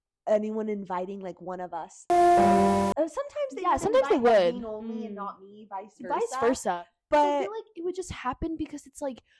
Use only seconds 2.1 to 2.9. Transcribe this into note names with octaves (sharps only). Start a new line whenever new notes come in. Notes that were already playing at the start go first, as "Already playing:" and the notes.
Already playing: F4
G3